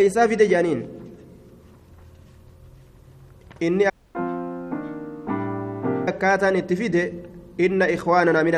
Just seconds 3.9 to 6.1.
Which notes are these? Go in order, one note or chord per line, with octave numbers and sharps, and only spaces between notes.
F3 C4 F4
D#3 A#3 D4
A2 G3 D4
C3 F3 A#3 D4 G4